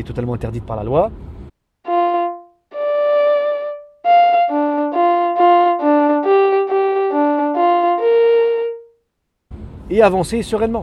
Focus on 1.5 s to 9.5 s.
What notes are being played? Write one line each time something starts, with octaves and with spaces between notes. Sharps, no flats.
F4
D5
F5
D4
F4
F4
D4
G4
G4
D4
F4
A#4